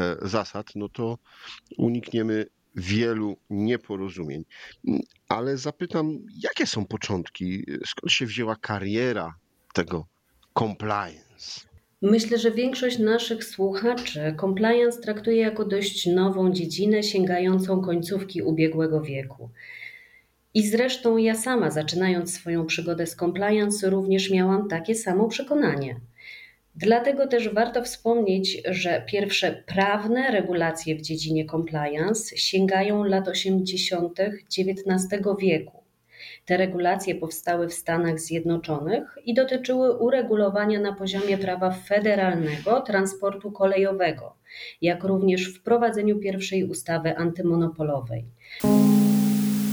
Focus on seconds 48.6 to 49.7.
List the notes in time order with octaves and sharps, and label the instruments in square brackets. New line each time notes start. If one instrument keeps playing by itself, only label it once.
[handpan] D3 C4 [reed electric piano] G#3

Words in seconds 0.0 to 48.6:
zasad, no to unikniemy wielu nieporozumień. Ale zapytam, jakie są początki? Skąd się wzięła kariera tego compliance? Myślę, że większość naszych słuchaczy compliance traktuje jako dość nową dziedzinę sięgającą końcówki ubiegłego wieku. I zresztą ja sama, zaczynając swoją przygodę z compliance, również miałam takie samo przekonanie. Dlatego też warto wspomnieć, że pierwsze prawne regulacje w dziedzinie compliance sięgają lat 80. XIX wieku. Te regulacje powstały w Stanach Zjednoczonych i dotyczyły uregulowania na poziomie prawa federalnego transportu kolejowego, jak również wprowadzeniu pierwszej ustawy antymonopolowej.